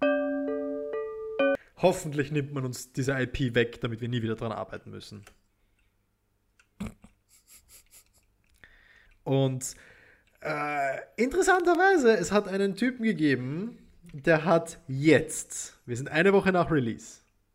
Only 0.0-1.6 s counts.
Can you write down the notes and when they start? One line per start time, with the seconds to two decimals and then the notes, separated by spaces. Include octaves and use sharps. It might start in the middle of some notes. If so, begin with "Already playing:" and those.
0.02 C#4 D5
0.48 A4
0.93 A4
1.39 C#4 C#5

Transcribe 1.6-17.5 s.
hoffentlich nimmt man uns diese IP weg, damit wir nie wieder dran arbeiten müssen. Und äh, interessanterweise, es hat einen Typen gegeben, der hat jetzt, wir sind eine Woche nach Release,